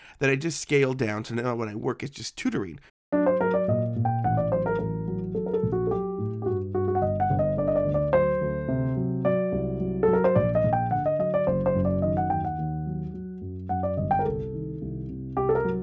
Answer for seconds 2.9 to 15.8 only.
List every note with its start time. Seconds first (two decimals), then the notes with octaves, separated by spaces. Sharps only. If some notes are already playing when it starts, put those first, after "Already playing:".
3.12 F#3 D4
3.26 C5
3.40 F#3 A#4
3.54 D5
3.68 A#2 D#5
3.96 A#2
4.05 G5
4.24 A1 F#5
4.37 D5
4.51 F#3 C5
4.66 A#4
4.79 A1 A#4
5.07 F#3
5.35 F#3 A4
5.46 A#4
5.53 A4
5.63 A#1
5.72 F#4
5.87 A4
5.91 F#3 G4
6.18 A2
6.42 G4
6.46 G2 F#4
6.75 G2 F#4
6.88 F#4
6.95 F#5
7.02 G1 D#5
7.20 F#5
7.30 G1
7.39 D#5
7.57 D3 D5
7.68 D#5
7.76 D5
7.85 D2
7.94 D5
8.13 F#3 C5
8.41 D2
8.68 C3
8.96 F#3
9.25 F#3 D5
9.52 C2
9.80 F#3
10.03 F#3 A4
10.13 A#4
10.24 C5
10.35 A#1 D5
10.55 D#5
10.64 A#1
10.73 G5
10.91 D3 F#5
11.06 D#5
11.19 F#3 D#5
11.34 D5
11.47 F#1 C5
11.66 C5
11.75 F#2
11.85 D5
12.02 D#3 D#5
12.17 F#5
12.30 D#2 G5
12.45 F#5
12.59 D#2
12.86 F#3
13.14 F#3
13.41 F#2
13.69 F#2 F#5
13.83 D5
13.97 G1 D#5
14.11 G5
14.19 A#4
14.25 C2 A4
14.53 D#3
14.82 C2
15.09 C3
15.36 C2 G4
15.49 A4
15.55 A#4
15.64 F#3